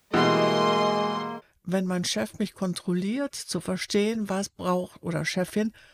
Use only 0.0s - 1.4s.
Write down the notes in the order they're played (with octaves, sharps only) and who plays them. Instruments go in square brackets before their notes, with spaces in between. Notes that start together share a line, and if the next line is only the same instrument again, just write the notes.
[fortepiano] B2 E3 G3 [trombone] G#3 [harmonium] A#3 [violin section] D#5 C6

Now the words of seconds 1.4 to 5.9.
wenn mein Chef mich kontrolliert, zu verstehen, was braucht oder Chefin,